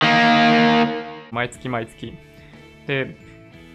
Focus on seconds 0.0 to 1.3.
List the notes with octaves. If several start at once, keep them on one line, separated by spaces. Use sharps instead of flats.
D#3 A#3